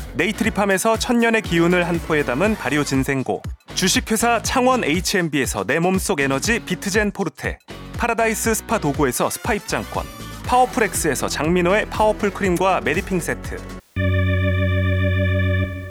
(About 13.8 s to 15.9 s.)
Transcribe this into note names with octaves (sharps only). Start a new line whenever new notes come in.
F#2 D5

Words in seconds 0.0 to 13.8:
네이트리팜에서 천년의 기운을 한 포에 담은 발효 진생고, 주식회사 창원 H&B에서 내 몸속 에너지 비트젠 포르테, 파라다이스 스파 도구에서 스파 입장권, 파워풀엑스에서 장민호의 파워풀 크림과 메디핑 세트,